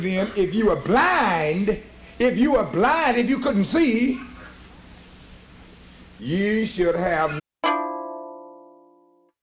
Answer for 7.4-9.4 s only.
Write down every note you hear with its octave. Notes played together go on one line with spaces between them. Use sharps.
F3 D4 E4